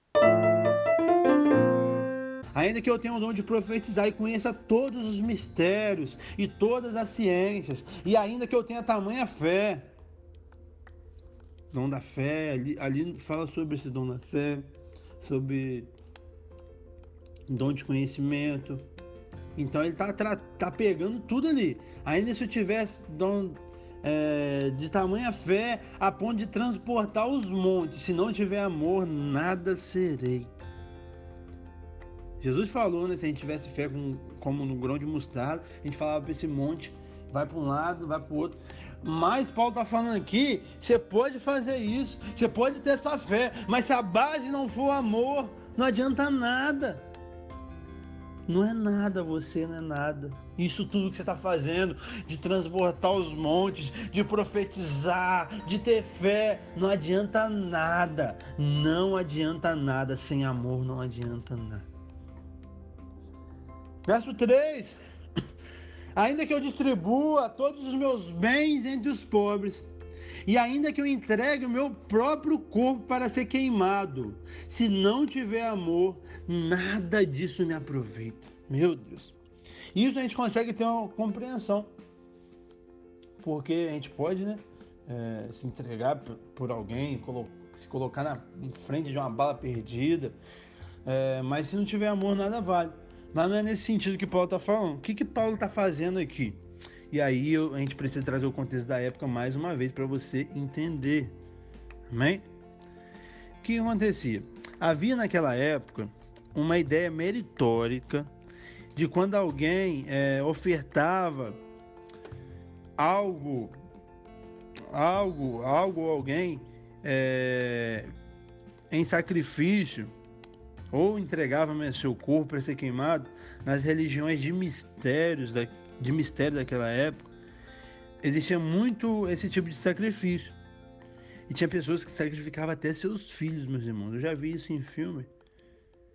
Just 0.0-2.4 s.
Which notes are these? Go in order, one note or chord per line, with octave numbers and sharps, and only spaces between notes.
D5
A2 F3 E5
E5
D5
E5
E4
F4
C4
D4
D4
A#2 F3 C4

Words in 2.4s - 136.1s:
Ainda que eu tenha o dom de profetizar e conheça todos os mistérios e todas as ciências, e ainda que eu tenha tamanha fé. Dom da fé, ali, ali fala sobre esse dom da fé, sobre dom de conhecimento. Então ele está tá pegando tudo ali. Ainda se eu tivesse dom é, de tamanha fé a ponto de transportar os montes. Se não tiver amor, nada serei. Jesus falou, né? Se a gente tivesse fé com, como no grão de mostarda, a gente falava para esse monte, vai para um lado, vai para o outro. Mas Paulo está falando aqui, você pode fazer isso, você pode ter essa fé, mas se a base não for amor, não adianta nada. Não é nada, você não é nada. Isso tudo que você está fazendo, de transbordar os montes, de profetizar, de ter fé, não adianta nada. Não adianta nada. Sem amor não adianta nada. Verso 3: Ainda que eu distribua todos os meus bens entre os pobres, e ainda que eu entregue o meu próprio corpo para ser queimado, se não tiver amor, nada disso me aproveita. Meu Deus. Isso a gente consegue ter uma compreensão. Porque a gente pode, né? É, se entregar por alguém, se colocar na, em frente de uma bala perdida. É, mas se não tiver amor, nada vale. Mas não é nesse sentido que Paulo está falando. O que, que Paulo está fazendo aqui? E aí a gente precisa trazer o contexto da época mais uma vez para você entender. Amém? O que acontecia? Havia naquela época uma ideia meritórica de quando alguém é, ofertava algo, algo, algo ou alguém é, em sacrifício ou entregava seu corpo para ser queimado nas religiões de mistérios da, de mistério daquela época, existia muito esse tipo de sacrifício. E tinha pessoas que sacrificavam até seus filhos, meus irmãos. Eu já vi isso em filme.